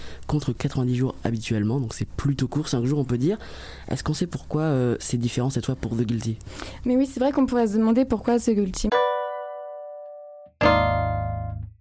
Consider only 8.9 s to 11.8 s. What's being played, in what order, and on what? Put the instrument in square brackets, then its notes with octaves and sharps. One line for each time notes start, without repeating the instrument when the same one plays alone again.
[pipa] B4 [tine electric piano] D5 F#5
[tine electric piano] G#1 D#2 G#2 [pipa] D4 D#4 F4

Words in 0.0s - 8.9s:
contre 90 jours habituellement, donc c'est plutôt court, 5 jours on peut dire. Est-ce qu'on sait pourquoi euh, c'est différent cette fois pour The Guilty? Mais oui, c'est vrai qu'on pourrait se demander pourquoi ce Guilty.